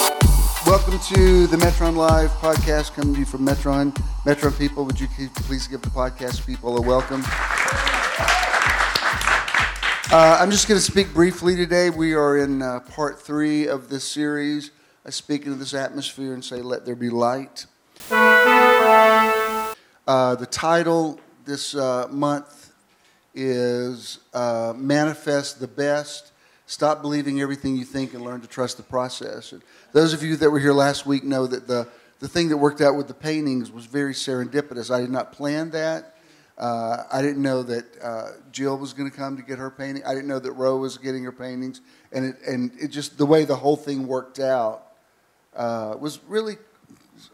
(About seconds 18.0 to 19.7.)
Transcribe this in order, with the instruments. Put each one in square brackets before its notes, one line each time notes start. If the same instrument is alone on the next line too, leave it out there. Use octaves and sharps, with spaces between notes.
[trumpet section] A3 [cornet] B4
[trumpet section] B3 [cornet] A4
[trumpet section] A3 [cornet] A4